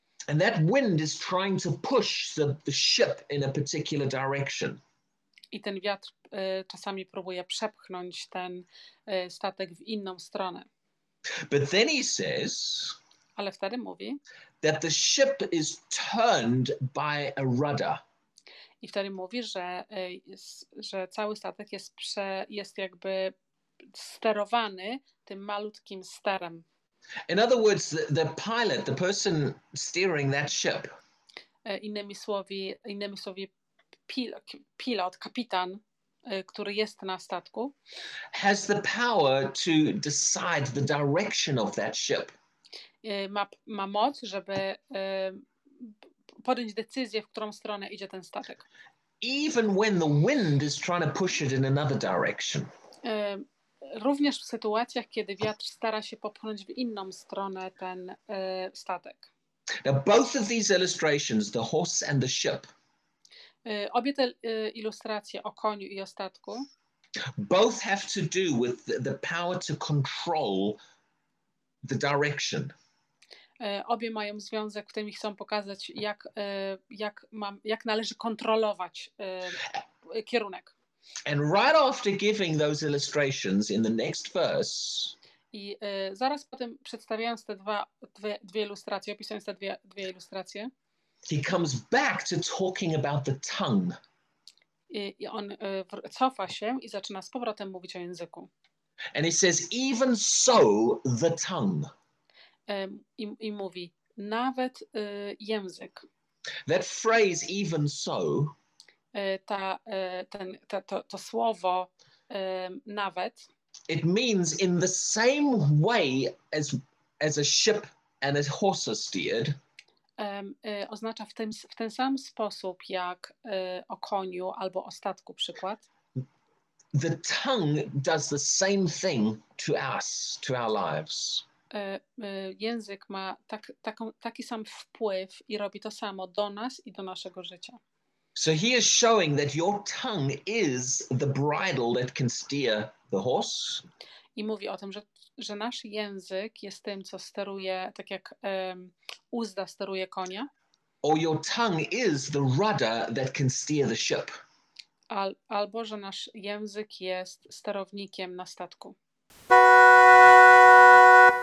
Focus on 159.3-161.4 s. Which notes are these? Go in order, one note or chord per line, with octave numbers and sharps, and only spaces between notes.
F#4 B4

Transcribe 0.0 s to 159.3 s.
And that wind is trying to push the, the ship in a particular direction. I ten wiatr y, czasami próbuje przepchnąć ten statek w inną stronę. But then he says Ale wtedy mówi, that the ship is turned by a rudder. I wtedy mówi, że, jest, że cały statek jest, prze, jest jakby sterowany tym malutkim sterem. In other words, the, pilot, the person steering that ship, E, Innymi słowy, innymi słowy pilot, pilot, kapitan, y, który jest na statku, has the power to decide the direction of that ship. ma, ma moc, żeby podjąć decyzję, w którą stronę idzie ten statek. even when the wind is trying to push it in another direction. Y, Również w sytuacjach, kiedy wiatr stara się popchnąć w inną stronę ten y, statek. Now, both of these illustrations, the horse and the ship, Y, Obie te ilustracje o koniu i o statku both have to do with the power to control the direction. Y, obie mają związek w tym i chcą pokazać, jak, y, jak, mam, jak należy kontrolować y, kierunek. And right after giving those illustrations in the next verse, I y, zaraz po tym, przedstawiając te dwa, dwie, dwie ilustracje, opisując te dwie, dwie ilustracje, he comes back to talking about the tongue. i, i on y, cofa się i zaczyna z powrotem mówić o języku. And he says, even so, the tongue. I, I mówi, nawet y, język, That phrase, even so, y, ta, y, ten, ta, to, to słowo nawet, it means in the same way as, as a ship and a horse are steered, ym, y, oznacza w, tym, w ten sam sposób jak y, o koniu albo o statku przykład. the tongue does the same thing to us, to our lives. Y, y, Język ma tak, taką, taki sam wpływ i robi to samo do nas i do naszego życia. So he is showing that your tongue is the bridle that can steer the horse, I mówi o tym, że, że nasz język jest tym, co steruje, tak jak um, uzda steruje konia, or your tongue is the rudder that can steer the ship. al, albo że nasz język jest sterownikiem na statku.